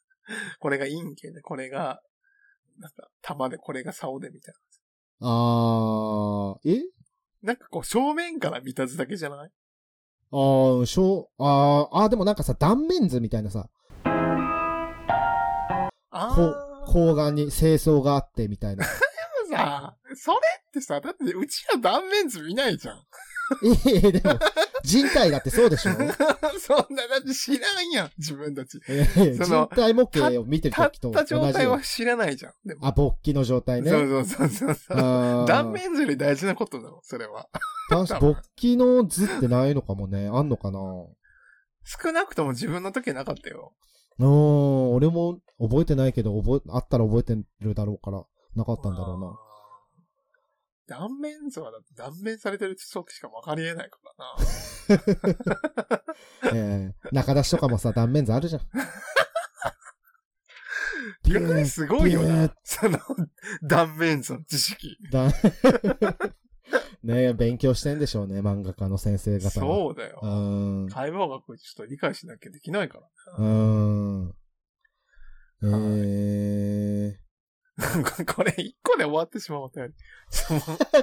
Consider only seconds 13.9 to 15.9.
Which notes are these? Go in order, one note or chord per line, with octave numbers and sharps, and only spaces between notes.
E3 C4 D#4 E4 G#4
E4 D#6
F5 G5 A#5 F6
F#3 G5 B5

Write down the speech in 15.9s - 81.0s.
あこあ。う、甲岸に清掃があってみたいな。でもさ、それってさ、だってうちら断面図見ないじゃん。ええでも、人体だってそうでしょ？そんな、だって知らんやん、自分たち。ええその人体模型を見てる立っ時と同た状じよ態は知らないじゃん。でもあ、勃起の状態ね。そうそうそうそう断面図より大事なことだろ、それは。確か勃起の図ってないのかもね。あんのかな？少なくとも自分の時はなかったよ。うーん、俺も覚えてないけど、覚え、あったら覚えてるだろうから、なかったんだろうな。断面図はだって断面されてる時しか分かり得ないからな。ええ中出しとかもさ、断面図あるじゃん。逆にすごいよな。その、断面図の知識。だねえ、勉強してんでしょうね、漫画家の先生方は。そうだよう。ーん。解剖学ちょっと理解しなきゃできないから。うーん。ええなんかこれ一個で終わってしまうたよ。そ の